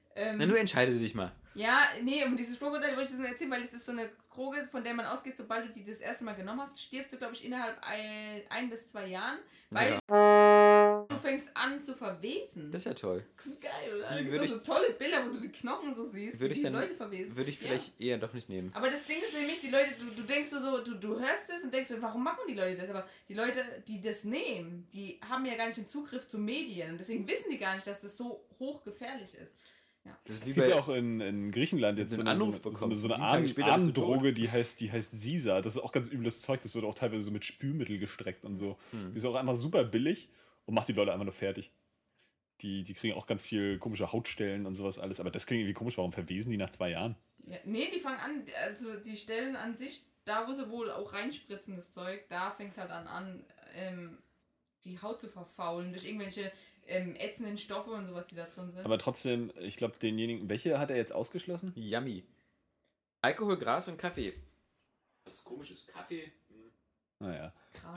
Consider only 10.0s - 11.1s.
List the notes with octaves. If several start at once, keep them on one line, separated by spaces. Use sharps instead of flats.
G#3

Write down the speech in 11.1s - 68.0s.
du fängst an zu verwesen. Das ist ja toll. Das ist geil, oder? Die Da gibt würde es so tolle Bilder, wo du die Knochen so siehst, Würde wie ich die dann, Leute verwesen. würde ich Ja. vielleicht eher doch nicht nehmen. Aber das Ding ist nämlich, die Leute, du, du denkst so, du, du hörst es und denkst so, warum machen die Leute das? Aber die Leute, die das nehmen, die haben ja gar nicht den Zugriff zu Medien und deswegen wissen die gar nicht, dass das so hochgefährlich ist. Ja. Das ist wie Es gibt bei, ja auch in, in Griechenland jetzt so eine, Anruf eine, so eine, so eine Abenddroge, die heißt, die heißt Sisa. Das ist auch ganz übles Zeug. Das wird auch teilweise so mit Spülmittel gestreckt und so. Hm. Die ist auch einfach super billig und macht die Leute einfach nur fertig. Die, die kriegen auch ganz viel komische Hautstellen und sowas alles. Aber das klingt irgendwie komisch. Warum verwesen die nach zwei Jahren? Ja, nee, die fangen an, also die Stellen an sich, da wo sie wohl auch reinspritzen, das Zeug, da fängt es halt an an, ähm, die Haut zu verfaulen durch irgendwelche ähm, ätzenden Stoffe und sowas, die da drin sind. Aber trotzdem, ich glaube, denjenigen, welche hat er jetzt ausgeschlossen? Yummy. Alkohol, Gras und Kaffee. Was komisch ist, Kaffee. Naja. Krass.